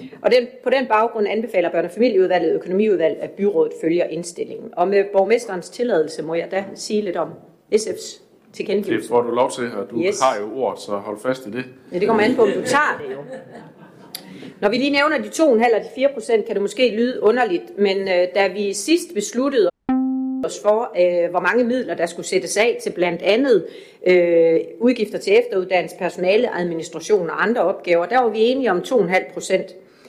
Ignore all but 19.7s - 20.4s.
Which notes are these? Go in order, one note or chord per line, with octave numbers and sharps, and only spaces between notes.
C4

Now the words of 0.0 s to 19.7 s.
Og den, på den baggrund anbefaler børne- og familieudvalget og økonomiudvalget, at byrådet følger indstillingen. Og med borgmesterens tilladelse må jeg da sige lidt om SF's Det tilkendegivelse. får du lov til, og du Yes. har jo ordet, så hold fast i det. Ja, det kommer an på, om du tager det jo. Når vi lige nævner de 2,5 og de 4 procent, kan det måske lyde underligt, men øh, da vi sidst besluttede